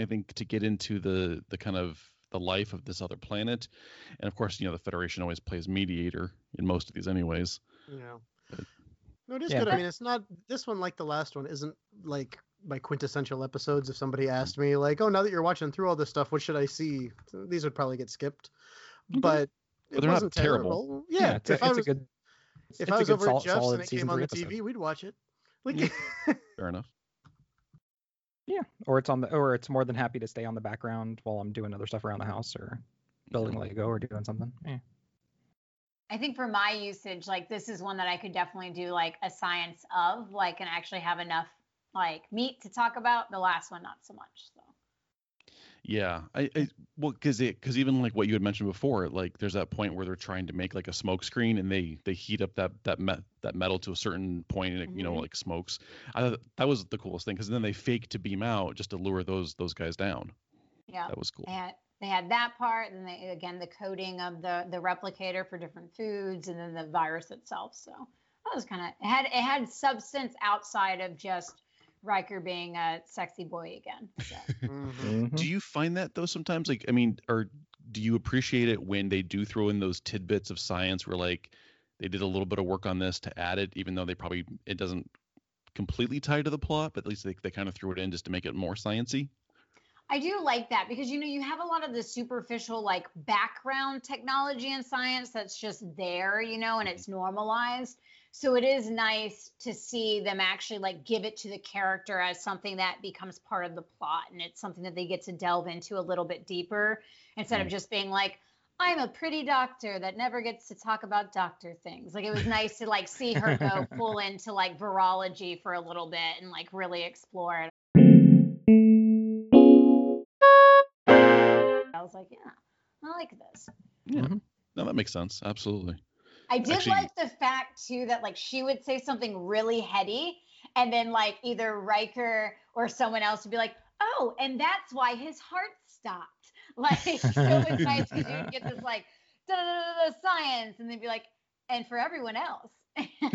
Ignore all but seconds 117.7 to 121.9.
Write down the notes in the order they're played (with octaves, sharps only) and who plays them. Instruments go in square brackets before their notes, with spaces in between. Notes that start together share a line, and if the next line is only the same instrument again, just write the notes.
[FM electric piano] D3 F3 F#3 A3 A#3 C4
A3
B3 C#4 F4 G#4
[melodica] C#5
[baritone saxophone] A#2 [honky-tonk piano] C4 D5 G6 [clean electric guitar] G#4 C5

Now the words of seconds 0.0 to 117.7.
I think to get into the the kind of the life of this other planet, and of course, you know, the Federation always plays mediator in most of these, anyways. Yeah. No, it is Yeah. good. I mean, it's not this one like the last one isn't like my quintessential episodes. If somebody asked me like, "Oh, now that you're watching through all this stuff, what should I see?" These would probably get skipped. Mm-hmm. But But it they're not wasn't terrible. Yeah, it's, a, if I it's was a good. if it's I a was over sol- at Jeff's and it came on the three TV, we'd watch it. Like, Fair enough. Yeah, or it's on the, or it's more than happy to stay on the background while I'm doing other stuff around the house or building Lego or doing something. Yeah. I think for my usage, like this is one that I could definitely do like a science of, like, and actually have enough like meat to talk about. The last one, not so much. So Yeah, I, I well, because it because even like what you had mentioned before, like there's that point where they're trying to make like a smoke screen and they they heat up that that met, that metal to a certain point and it, you know Mhm. like smokes. I that was the coolest thing because then they fake to beam out just to lure those those guys down. Yeah. That was cool. They had they had that part, and they again the coding of the the replicator for different foods, and then the virus itself. So that was kind of it had it had substance outside of just Riker being a sexy boy again. So. Mhm. Mhm. Do you find that though sometimes? Like, I mean, or do you appreciate it when they do throw in those tidbits of science where like they did a little bit of work on this to add it, even though they probably it doesn't completely tie to the plot, but at least they, they kind of threw it in just to make it more sciency. I do like that because you know you have a lot of the superficial like background technology and science that's just there, you know, and mm-hmm. it's normalized. So it is nice to see them actually like give it to the character as something that becomes part of the plot and it's something that they get to delve into a little bit deeper instead of mm-hmm. just being like I'm a pretty doctor that never gets to talk about doctor things. Like it was nice to like see her go full into like virology for a little bit and like really explore it.